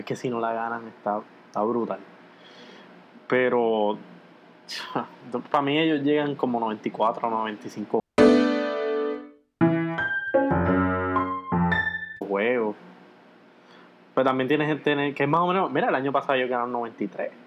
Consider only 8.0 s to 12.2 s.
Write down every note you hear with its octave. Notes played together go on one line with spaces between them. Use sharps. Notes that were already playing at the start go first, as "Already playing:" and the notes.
A3 B3 D4
E3
G6
C#4
F1
F#2
C6
F2
A6